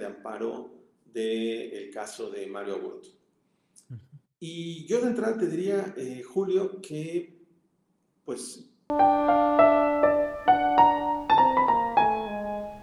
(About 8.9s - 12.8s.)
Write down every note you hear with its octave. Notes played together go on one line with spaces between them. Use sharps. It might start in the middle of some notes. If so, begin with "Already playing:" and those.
Already playing: D4
G5
F5
E5
D5
D4 F#5
A#5
A5
C4 A#5
B5
A#3 A#5
A3 G#5
G#3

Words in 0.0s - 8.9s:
de amparo del caso de Mario Aburto. Y yo de entrada te diría, eh, Julio, que pues